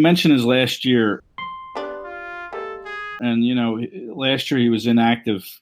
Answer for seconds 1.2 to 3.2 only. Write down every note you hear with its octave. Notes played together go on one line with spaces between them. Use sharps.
C6
G3 B3 D4
F4
G3 G#3 A#3 A4
G#4